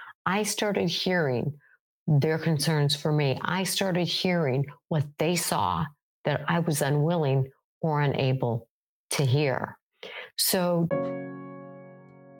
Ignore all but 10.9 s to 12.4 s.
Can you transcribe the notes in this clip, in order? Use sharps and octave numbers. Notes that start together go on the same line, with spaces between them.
C#3 F#3 A#3 C#4 C#5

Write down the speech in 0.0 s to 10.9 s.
I started hearing their concerns for me. I started hearing what they saw that I was unwilling or unable to hear. So,